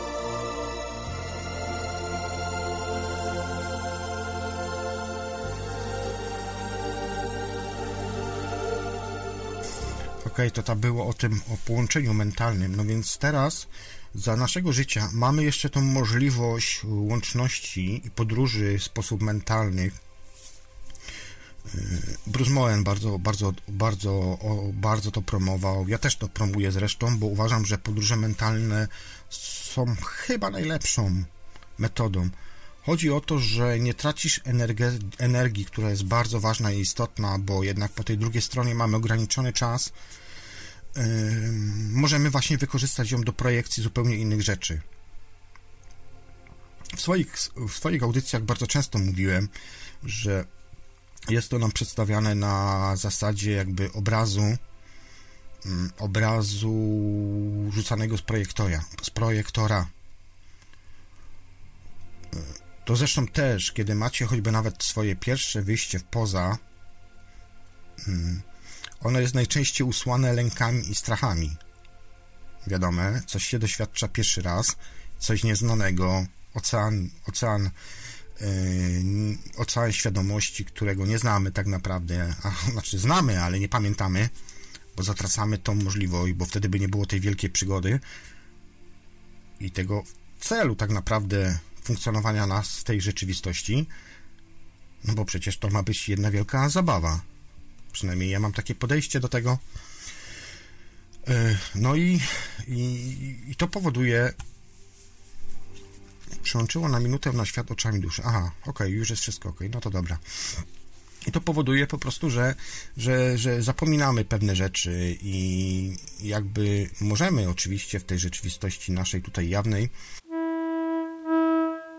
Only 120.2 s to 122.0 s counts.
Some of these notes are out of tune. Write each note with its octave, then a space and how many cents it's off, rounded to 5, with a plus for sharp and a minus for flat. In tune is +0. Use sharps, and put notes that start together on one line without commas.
E4 -20
E4 -30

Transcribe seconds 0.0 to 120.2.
To to było o tym, o połączeniu mentalnym. No więc teraz za naszego życia mamy jeszcze tą możliwość łączności i podróży w sposób mentalny. Yy, Bruce Moen bardzo, bardzo, bardzo, bardzo to promował. Ja też to promuję zresztą, bo uważam, że podróże mentalne są chyba najlepszą metodą. Chodzi o to, że nie tracisz energii, która jest bardzo ważna i istotna, bo jednak po tej drugiej stronie mamy ograniczony czas możemy właśnie wykorzystać ją do projekcji zupełnie innych rzeczy. W swoich, w swoich audycjach bardzo często mówiłem, że jest to nam przedstawiane na zasadzie jakby obrazu obrazu rzucanego z projektora, z projektora. To zresztą też, kiedy macie choćby nawet swoje pierwsze wyjście w poza, ono jest najczęściej usłane lękami i strachami. Wiadome, coś się doświadcza pierwszy raz, coś nieznanego, ocean, ocean, yy, ocean świadomości, którego nie znamy tak naprawdę, a, znaczy znamy, ale nie pamiętamy, bo zatracamy tą możliwość, bo wtedy by nie było tej wielkiej przygody i tego celu tak naprawdę funkcjonowania nas w tej rzeczywistości. No bo przecież to ma być jedna wielka zabawa. Przynajmniej ja mam takie podejście do tego. E, no i, i, i to powoduje. Przyłączyło na minutę na świat oczami duszy. Aha, okej, okay, już jest wszystko ok, no to dobra. I to powoduje po prostu, że, że, że zapominamy pewne rzeczy i jakby możemy oczywiście w tej rzeczywistości naszej tutaj jawnej